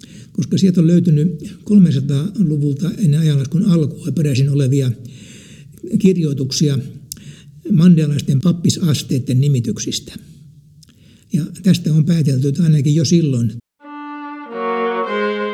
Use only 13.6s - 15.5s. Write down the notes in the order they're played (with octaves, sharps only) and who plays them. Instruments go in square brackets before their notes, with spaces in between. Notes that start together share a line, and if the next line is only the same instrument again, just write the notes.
[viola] D4
F#3 A#3
G#3 C5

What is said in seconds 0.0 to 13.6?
koska sieltä on löytynyt 300-luvulta ennen ajanlaskun alkua peräisin olevia kirjoituksia mandealaisten pappisasteiden nimityksistä. Ja tästä on päätelty, että ainakin jo silloin